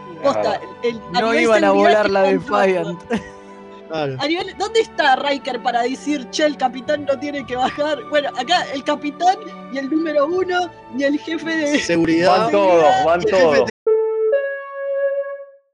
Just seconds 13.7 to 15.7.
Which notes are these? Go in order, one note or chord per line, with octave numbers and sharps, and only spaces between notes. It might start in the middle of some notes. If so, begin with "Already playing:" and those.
A4
C#5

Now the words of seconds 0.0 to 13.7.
Posta, el- a No iban a volar la están Defiant. Claro. A nivel, ¿Dónde está Riker para decir, che, el capitán no tiene que bajar? Bueno, acá el capitán y el número uno y el jefe de Seguridad. Van todos, van todos.